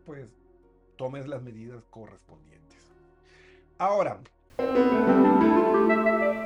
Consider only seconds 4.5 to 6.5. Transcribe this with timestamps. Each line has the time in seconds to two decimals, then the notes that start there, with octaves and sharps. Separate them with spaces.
4.59 C4
4.75 B3
4.92 A3
5.07 G3 C4
5.24 D4
5.40 A3 E4
5.56 F4
5.74 G4
5.89 E5
6.05 E5
6.22 D5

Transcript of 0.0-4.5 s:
pues tomes las medidas correspondientes. Ahora,